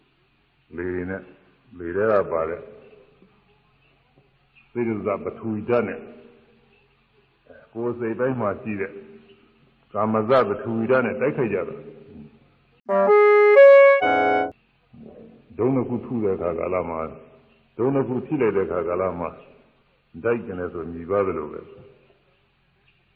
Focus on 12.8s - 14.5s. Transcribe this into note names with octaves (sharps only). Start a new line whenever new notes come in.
G3 A#3
G#4
C#5
E2 G#2 C#4 G#4 E5 F#5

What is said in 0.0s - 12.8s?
လေနဲ့လေထဲကပါတဲ့စိတ်ဒဇပထူဓာတ်နဲ့ကိုယ်စိတ်တိုင်းမှာရှိတဲ့ကာမဇပထူဓာတ်နဲ့တိုက်ခိုက်ကြတာ